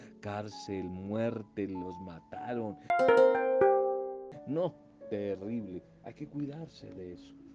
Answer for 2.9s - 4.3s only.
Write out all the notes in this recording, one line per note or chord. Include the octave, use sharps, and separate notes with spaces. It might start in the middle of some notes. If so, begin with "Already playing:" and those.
Already playing: F5
C4
A#4
C4
G5
G4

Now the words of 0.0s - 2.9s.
cárcel, muerte, los mataron.